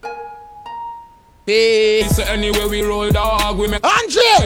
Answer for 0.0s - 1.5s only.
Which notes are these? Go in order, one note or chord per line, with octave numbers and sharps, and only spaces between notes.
A#4 G#5
A#5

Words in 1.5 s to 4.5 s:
eh. So anyway we roll dog, we make Andre!